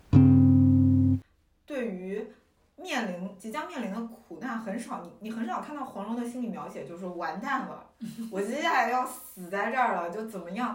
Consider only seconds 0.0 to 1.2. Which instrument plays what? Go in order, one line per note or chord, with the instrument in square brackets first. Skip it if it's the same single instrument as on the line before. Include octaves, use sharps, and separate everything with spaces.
[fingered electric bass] G2 C#3 C4